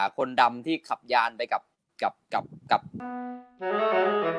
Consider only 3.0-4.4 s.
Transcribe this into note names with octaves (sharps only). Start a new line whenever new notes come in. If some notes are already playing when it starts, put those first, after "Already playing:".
Already playing: B3
F#3
G#3
A3
F#3
G#3
E3